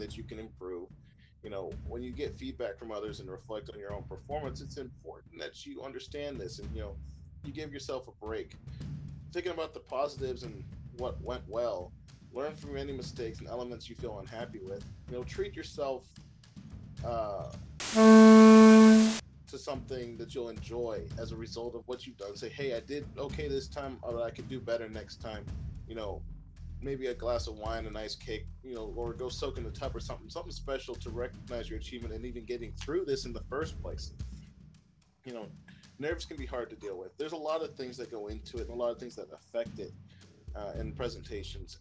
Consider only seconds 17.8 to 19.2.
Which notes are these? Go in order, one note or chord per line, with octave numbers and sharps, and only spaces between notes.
A3